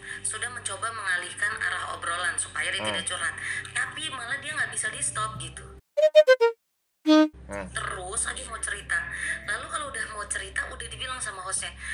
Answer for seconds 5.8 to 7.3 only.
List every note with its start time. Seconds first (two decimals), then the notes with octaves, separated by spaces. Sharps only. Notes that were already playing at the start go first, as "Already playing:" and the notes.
5.97 D5
6.01 D#5
6.15 D#5
6.28 C5
6.41 A#4
7.06 D#4